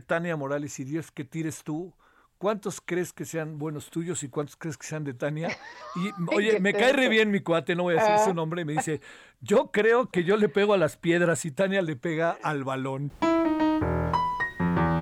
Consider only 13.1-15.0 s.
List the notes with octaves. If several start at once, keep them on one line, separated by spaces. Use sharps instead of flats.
E4
D#4
D#4
E1
B5
A#6
F2
E2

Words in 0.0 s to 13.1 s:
Tania Morales y 10 que tires tú, ¿cuántos crees que sean buenos tuyos y cuántos crees que sean de Tania? Y oye, me cae re bien mi cuate, no voy a decir Ah. su nombre, y me dice, yo creo que yo le pego a las piedras y Tania le pega al balón.